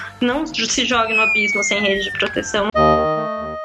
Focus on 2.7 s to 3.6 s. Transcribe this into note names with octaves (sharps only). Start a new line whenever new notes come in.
D#2 D#5
D#3
A3
D#2